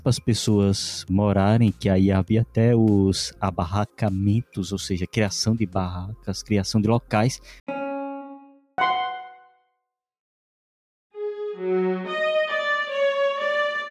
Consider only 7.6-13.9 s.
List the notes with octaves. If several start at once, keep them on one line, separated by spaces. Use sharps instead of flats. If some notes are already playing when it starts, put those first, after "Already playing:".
C#4
F#5 C6
G#4
F#3
D#5
D5
C#5
D5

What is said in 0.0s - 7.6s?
para as pessoas morarem, que aí havia até os abarracamentos, ou seja, criação de barracas, criação de locais